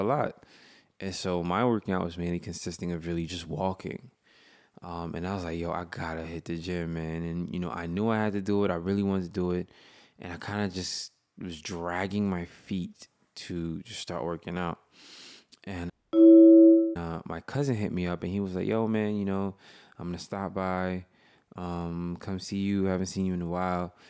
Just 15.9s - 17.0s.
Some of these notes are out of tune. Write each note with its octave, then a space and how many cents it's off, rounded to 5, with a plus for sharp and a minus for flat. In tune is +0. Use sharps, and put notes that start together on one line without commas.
E4 +0 C#5 +0